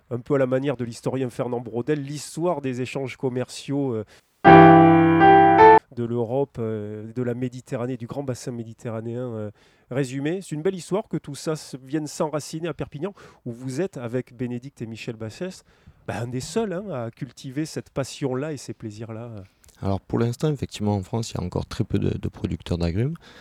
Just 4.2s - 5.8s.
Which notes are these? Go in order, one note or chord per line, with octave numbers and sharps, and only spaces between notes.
G2 E3 G4
G4
A4